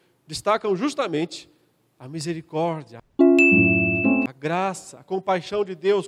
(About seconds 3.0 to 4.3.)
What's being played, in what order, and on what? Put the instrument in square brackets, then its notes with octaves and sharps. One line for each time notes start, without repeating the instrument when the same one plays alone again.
[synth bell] C#4 F4 E5
[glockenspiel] E7
[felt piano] F#2 A2
A3 C4 C#4